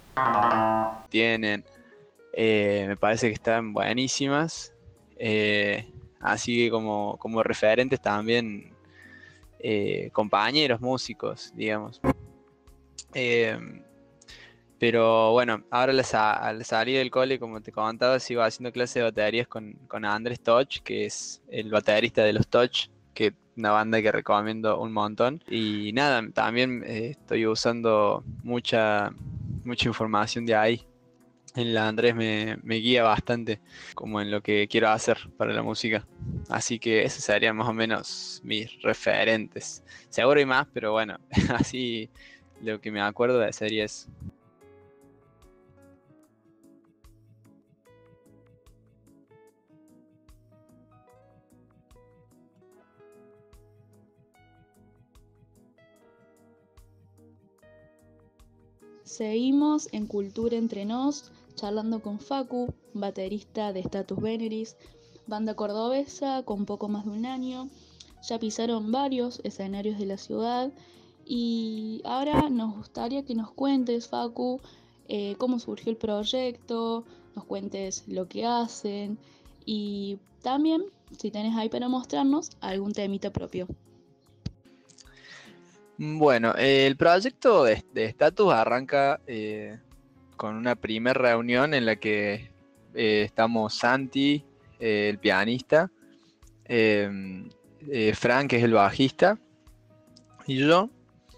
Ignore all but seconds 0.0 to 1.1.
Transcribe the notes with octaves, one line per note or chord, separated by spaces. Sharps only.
C3
A#2
G#2
A#2
A2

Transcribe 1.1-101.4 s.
tienen, eh, me parece que están buenísimas. Eh, así que como, como referentes también eh, compañeros músicos, digamos. pero bueno, ahora al salir del cole, como te comentaba, sigo haciendo clases de baterías con, con Andrés Toch, que es el baterista de los Toch, que una banda que recomiendo un montón. Y nada, también eh, estoy usando mucha, mucha información de ahí. En la Andrés me, me, guía bastante como en lo que quiero hacer para la música. Así que esos serían más o menos mis referentes. Seguro hay más, pero bueno, así lo que me acuerdo de serie Seguimos en Cultura Entre Nos, charlando con Facu, baterista de Status Veneris, banda cordobesa con poco más de un año. Ya pisaron varios escenarios de la ciudad Y ahora nos gustaría que nos cuentes, Facu, eh, cómo surgió el proyecto, nos cuentes lo que hacen y también si tenés ahí para mostrarnos algún temita propio. Bueno, el proyecto de estatus arranca eh, con una primera reunión en la que eh, estamos Santi, el pianista, Frank, que es el bajista, y yo,